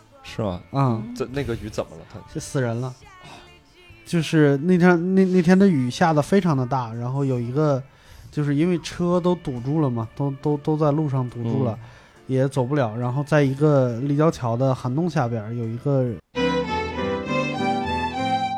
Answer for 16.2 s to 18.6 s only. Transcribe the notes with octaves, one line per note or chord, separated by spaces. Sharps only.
D2 D3 F3 C4 B4
E2 B2 B3 A4
G2 E3 G3 C4 B4
D2 D3 G3 B3 C5
A2 G3 B3 G5
E2 B2 B3 A5
A2 F3 C4 G5